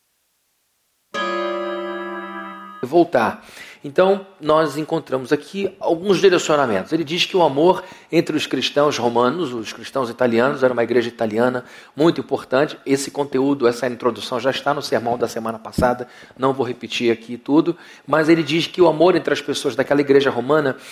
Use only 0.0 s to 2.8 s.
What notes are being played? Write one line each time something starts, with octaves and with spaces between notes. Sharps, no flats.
G3 E4 F4 C#5 D5 D#6 G#6 G7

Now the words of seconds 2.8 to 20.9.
voltar. Então, nós encontramos aqui alguns direcionamentos. Ele diz que o amor entre os cristãos romanos, os cristãos italianos, era uma igreja italiana muito importante. Esse conteúdo, essa introdução já está no sermão da semana passada, não vou repetir aqui tudo, mas ele diz que o amor entre as pessoas daquela igreja romana